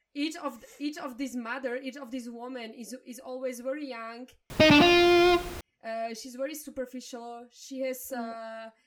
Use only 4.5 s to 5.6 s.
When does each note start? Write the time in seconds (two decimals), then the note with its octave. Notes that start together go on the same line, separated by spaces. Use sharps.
4.60 D#4
4.71 D4
4.81 F4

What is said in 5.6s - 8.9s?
Uh, she's very superficial. She has, uh,